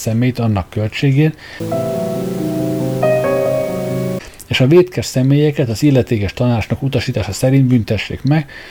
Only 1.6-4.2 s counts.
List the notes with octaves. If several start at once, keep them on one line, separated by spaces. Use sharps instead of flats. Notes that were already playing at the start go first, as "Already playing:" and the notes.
Already playing: A2 E3
C3 E5
F#3
C3
D#3
C3
C3
C3 D#5
C3 C#5
C3 D#5
F#3
C3